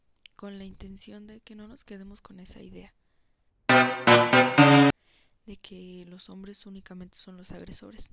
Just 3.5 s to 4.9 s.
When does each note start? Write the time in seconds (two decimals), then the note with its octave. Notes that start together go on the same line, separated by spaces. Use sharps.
3.69 B2
4.07 A#2
4.33 B2
4.58 C#3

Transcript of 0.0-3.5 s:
con la intención de que no nos quedemos con esa idea